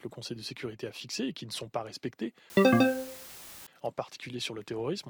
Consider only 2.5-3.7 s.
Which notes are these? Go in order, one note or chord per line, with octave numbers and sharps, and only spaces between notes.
G3
C4
A#2
C4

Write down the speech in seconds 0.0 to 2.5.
que le Conseil de sécurité a fixées et qui ne sont pas respectées,